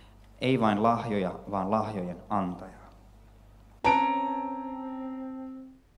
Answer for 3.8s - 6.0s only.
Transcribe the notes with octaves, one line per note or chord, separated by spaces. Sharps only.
C4 C#4 B4 A5 A#5 D7